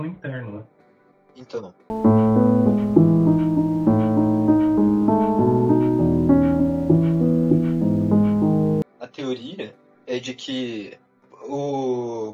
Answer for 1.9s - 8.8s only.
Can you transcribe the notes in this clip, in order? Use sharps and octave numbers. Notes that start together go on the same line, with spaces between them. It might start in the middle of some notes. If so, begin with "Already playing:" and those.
Already playing: A3
A2
B3
G#3
E3
D#4
D#4
A2
D#4
D#4
G#3
A3
B2
D#4
E2
C#4
C#4
E3
B3
E3
G#2
G#3
D#3